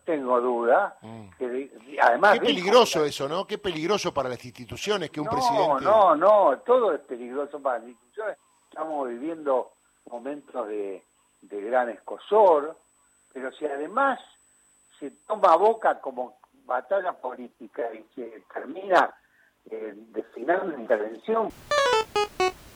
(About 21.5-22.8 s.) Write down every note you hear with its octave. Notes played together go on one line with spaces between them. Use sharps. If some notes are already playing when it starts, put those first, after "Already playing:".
D5
C#5
B4
A4
G#4
F#4